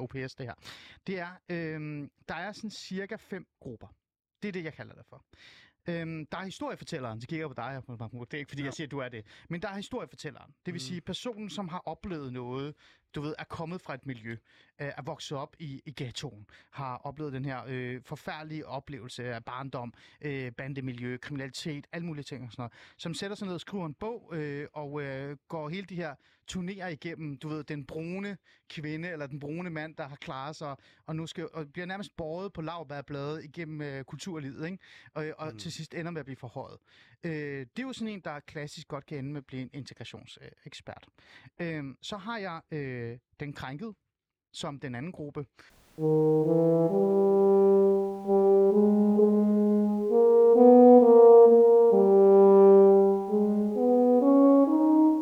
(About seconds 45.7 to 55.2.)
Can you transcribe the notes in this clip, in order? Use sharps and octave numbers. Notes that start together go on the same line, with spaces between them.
D#3
E3
G3
G3
G#3
G#3
A#3
B3
A#3
A#3
G3
G#3
B3
C#4
D#4